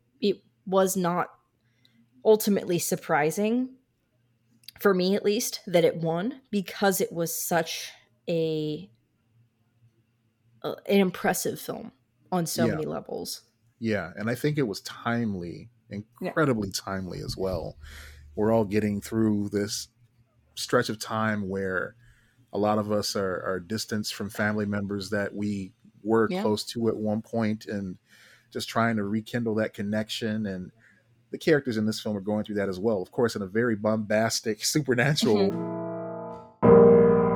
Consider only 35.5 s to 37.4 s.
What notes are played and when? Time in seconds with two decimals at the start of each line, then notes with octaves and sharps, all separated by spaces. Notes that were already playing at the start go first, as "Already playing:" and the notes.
Already playing: A#2 F3 G#3 E4
36.63 A#1 G#2 G3 A#3